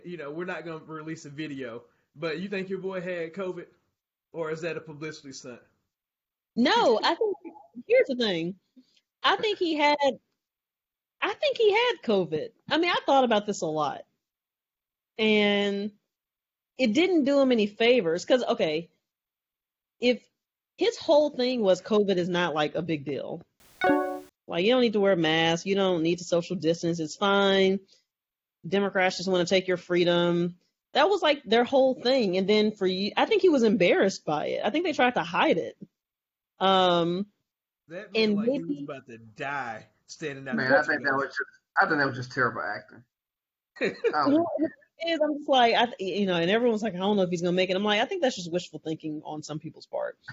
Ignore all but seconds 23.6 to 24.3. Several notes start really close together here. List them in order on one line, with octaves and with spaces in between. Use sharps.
F#5 F#4 C#5 D4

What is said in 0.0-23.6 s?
You know, we're not going to release a video, but you think your boy had COVID, or is that a publicity stunt? No, I think here's the thing. I think he had. I think he had COVID. I mean, I thought about this a lot, and it didn't do him any favors. Because okay, if his whole thing was COVID is not like a big deal.